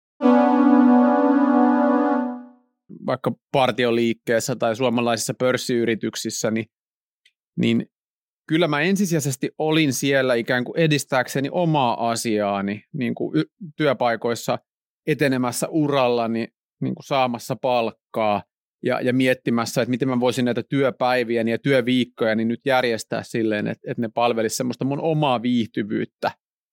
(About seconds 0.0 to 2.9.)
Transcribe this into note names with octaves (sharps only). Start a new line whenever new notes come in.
B3 C#4 D4